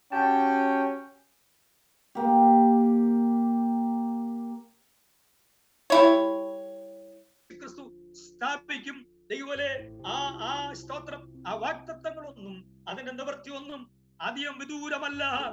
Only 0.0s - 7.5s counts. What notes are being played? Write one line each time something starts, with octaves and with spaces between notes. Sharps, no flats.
C#4 F#4 G4 G5 A5
A#3 G4
G3 E4 C#5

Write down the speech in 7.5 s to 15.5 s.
ക്രിസ്തു സ്ഥാപിക്കും. ദൈവലെ ആ ആ സ്തോത്രം ആ വാക്തത്വങ്ങളൊന്നും അതിന്റെ നിവൃത്തിയൊന്നും അധികം വിദൂരമല്ല.